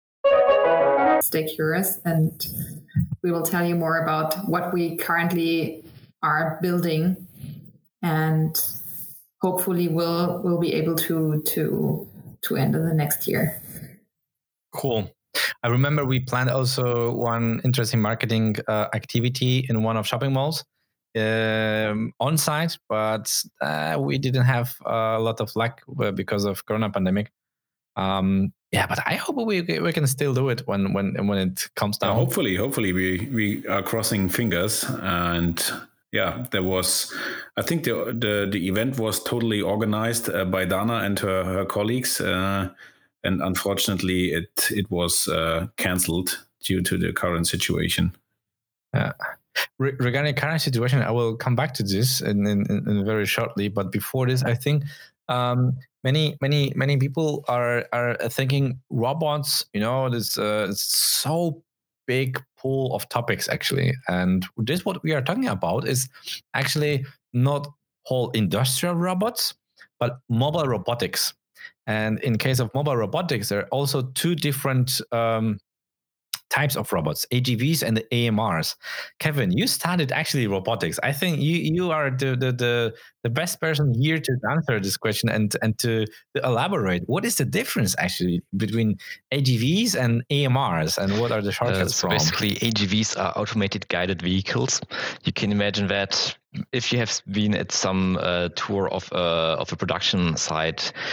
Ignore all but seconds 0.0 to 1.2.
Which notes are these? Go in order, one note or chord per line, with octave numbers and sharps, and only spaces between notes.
C#5
B3 D#5
G#3 C#5
E3 B4
C#3 C#4
B3 C#4
D#4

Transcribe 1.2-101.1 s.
Stay curious, and we will tell you more about what we currently are building, and hopefully we'll we'll be able to to to end in the next year. Cool. I remember we planned also one interesting marketing uh, activity in one of shopping malls um, on site, but uh, we didn't have a lot of luck uh, because of Corona pandemic. Um, yeah, but I hope we we can still do it when when when it comes down. hopefully, hopefully we we are crossing fingers and yeah, there was. I think the the, the event was totally organized uh, by Dana and her, her colleagues, uh, and unfortunately, it it was uh, cancelled due to the current situation. Yeah. Re- regarding current situation, I will come back to this in, in, in very shortly. But before this, I think um, many many many people are are thinking robots. You know, this uh, so big pool of topics actually, and this what we are talking about is actually not whole industrial robots, but mobile robotics. And in case of mobile robotics, there are also two different um, types of robots, AGVs and the AMRs. Kevin, you started actually robotics. I think you you are the the the, the best person here to answer this question and and to, to elaborate. What is the difference actually between AGVs and AMRs, and what are the shortcuts uh, so from? Basically, AGVs are automated guided vehicles. You can imagine that if you have been at some uh, tour of uh, of a production site,